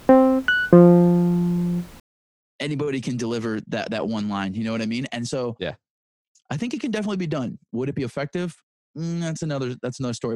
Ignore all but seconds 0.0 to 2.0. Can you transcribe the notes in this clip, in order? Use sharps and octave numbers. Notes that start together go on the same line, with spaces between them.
C4
F#6
F3